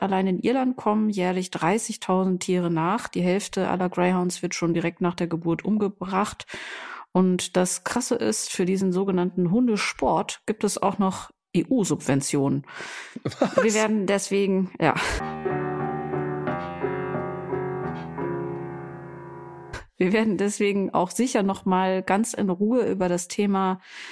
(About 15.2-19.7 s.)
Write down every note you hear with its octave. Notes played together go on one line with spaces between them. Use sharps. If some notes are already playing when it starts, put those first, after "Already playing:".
Already playing: D#2
D3 F#3
D#2
D3 F#3
F2
C#3 F#3
F2
C#3 F#3
E2
C#3 F3